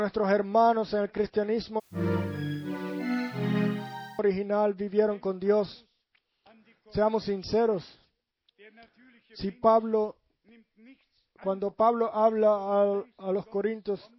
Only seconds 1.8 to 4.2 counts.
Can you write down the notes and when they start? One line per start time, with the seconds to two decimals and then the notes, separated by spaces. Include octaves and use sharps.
1.90 G2 F3 E4 A#4 D5
2.25 D3 G#6
2.59 F#3 D4 B4
2.96 B3 E5 F#5 A5 C7
3.30 C3 F3 G#3 G#4 D#5 A#6
3.72 G5 A#5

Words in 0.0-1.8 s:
nuestros hermanos en el cristianismo